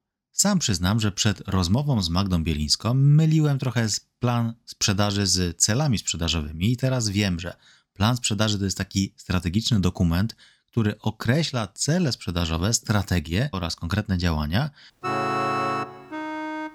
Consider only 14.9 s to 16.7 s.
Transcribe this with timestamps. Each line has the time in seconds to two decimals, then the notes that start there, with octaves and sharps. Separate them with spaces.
15.04 A2 C#3 F#4 E6
16.11 D#4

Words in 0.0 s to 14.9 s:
Sam przyznam, że przed rozmową z Magdą Bielińską myliłem trochę plan sprzedaży z celami sprzedażowymi i teraz wiem, że plan sprzedaży to jest taki strategiczny dokument, który określa cele sprzedażowe, strategie oraz konkretne działania,